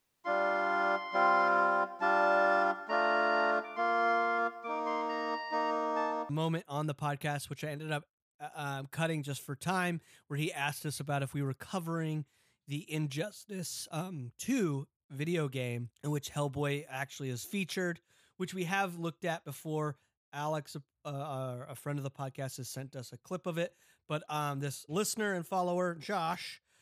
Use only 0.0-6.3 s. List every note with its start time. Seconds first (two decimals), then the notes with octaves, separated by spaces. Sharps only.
0.25 G3 D4 F4 C6
1.13 G3 C4 F4
2.01 G3 D4 F4 A5
2.88 A3 D4 F4 A#5
3.64 D6
3.76 A#3 F4 C6
4.64 A#3 D#4 D6
4.86 C6
5.09 A#5
5.52 A#3 D#4
5.96 A5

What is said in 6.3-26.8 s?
moment on the podcast, which I ended up um, cutting just for time, where he asked us about if we were covering the Injustice um, 2 video game in which Hellboy actually is featured, which we have looked at before. Alex, uh, a friend of the podcast, has sent us a clip of it. But um, this listener and follower, Josh,